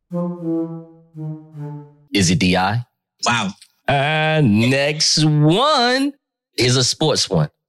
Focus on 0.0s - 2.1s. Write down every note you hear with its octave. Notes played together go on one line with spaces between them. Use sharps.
F3
E3
D#3
D3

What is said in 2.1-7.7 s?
Is it DI? Wow. And next one is a sports one.